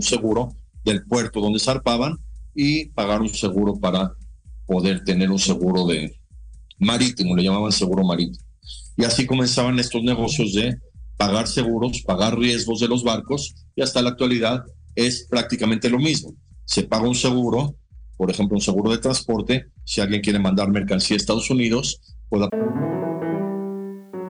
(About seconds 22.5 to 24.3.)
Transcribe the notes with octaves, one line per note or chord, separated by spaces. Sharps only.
A3
B2
C3
D3
E3
F#3
E3
F#3
E3
G3
F#3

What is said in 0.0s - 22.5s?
seguro del puerto donde zarpaban y pagar un seguro para poder tener un seguro de marítimo, le llamaban seguro marítimo. Y así comenzaban estos negocios de pagar seguros, pagar riesgos de los barcos y hasta la actualidad es prácticamente lo mismo. Se paga un seguro, por ejemplo, un seguro de transporte, si alguien quiere mandar mercancía a Estados Unidos, pueda